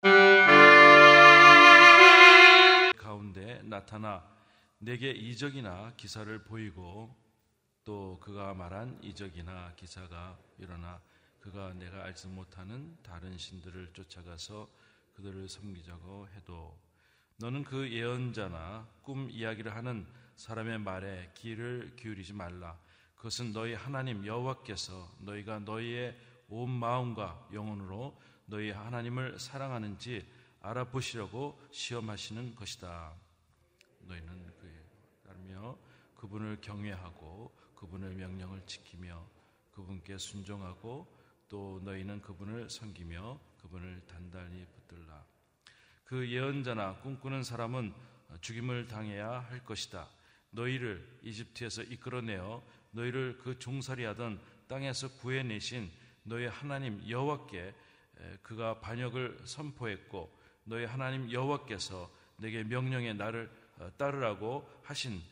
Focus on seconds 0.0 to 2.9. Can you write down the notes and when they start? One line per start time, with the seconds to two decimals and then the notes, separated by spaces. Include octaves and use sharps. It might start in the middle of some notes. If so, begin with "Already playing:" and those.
0.04 G3 F#5
0.48 D3 F4 D5
1.99 F#4